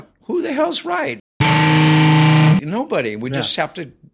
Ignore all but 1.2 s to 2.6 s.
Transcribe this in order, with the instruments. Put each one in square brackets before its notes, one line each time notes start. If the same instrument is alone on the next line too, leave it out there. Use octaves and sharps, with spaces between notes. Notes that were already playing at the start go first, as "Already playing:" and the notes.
[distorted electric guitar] D#3 A4